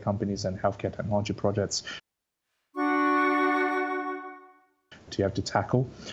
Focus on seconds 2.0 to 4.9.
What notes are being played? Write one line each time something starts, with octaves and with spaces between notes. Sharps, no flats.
D4 F#4 C#6